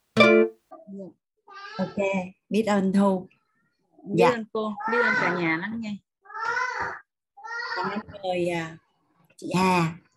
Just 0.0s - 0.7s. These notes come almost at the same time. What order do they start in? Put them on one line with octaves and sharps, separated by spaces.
A3 D5 F4